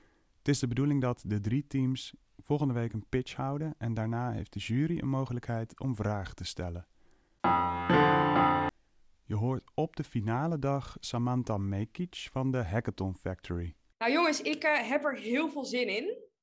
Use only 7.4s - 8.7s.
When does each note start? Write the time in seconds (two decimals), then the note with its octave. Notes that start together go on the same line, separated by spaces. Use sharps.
7.44 F2
7.90 D3 F3
8.36 F2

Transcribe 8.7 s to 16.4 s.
Je hoort op de finale dag Samantha Mekic van de Hackathon Factory. Nou jongens, ik uh, heb er heel veel zin in.